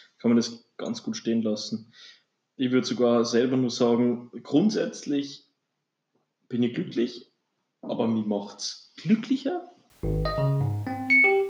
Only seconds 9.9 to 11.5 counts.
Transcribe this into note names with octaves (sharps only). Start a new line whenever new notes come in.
G#1
D#5
C#3
G#2
C4
C#7
G4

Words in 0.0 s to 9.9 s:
kann man das ganz gut stehen lassen. Ich würde sogar selber nur sagen, grundsätzlich bin ich glücklich, aber mich macht es glücklicher,